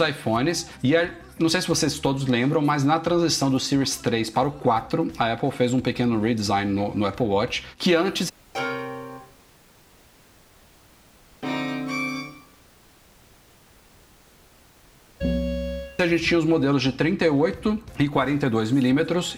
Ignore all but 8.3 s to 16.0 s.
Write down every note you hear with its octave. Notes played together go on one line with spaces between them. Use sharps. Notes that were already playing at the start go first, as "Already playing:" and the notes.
C3 A#4 C#5 G5
D3 F3 C4 D#4 D6
C#6 D6
C2 F3 B3 C#5